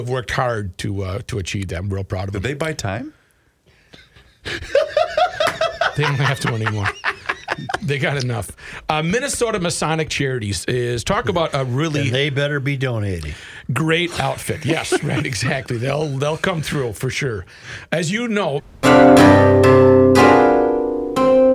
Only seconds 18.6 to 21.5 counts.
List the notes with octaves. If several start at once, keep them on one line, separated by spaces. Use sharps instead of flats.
F2 C3 D4 F5 F#5 B5
G2 C3 G3 G4 D#5
C3 A5
A#3 D4 F4 F#4 G#4 B4
C4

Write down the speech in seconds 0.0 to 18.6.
have worked hard to uh, to achieve that. I'm real proud of them. Did they buy time? They don't have to anymore. they got enough. Uh, Minnesota Masonic Charities is talk about a really And they better be donating. great outfit. Yes, right, exactly. They'll they'll come through for sure. As you know,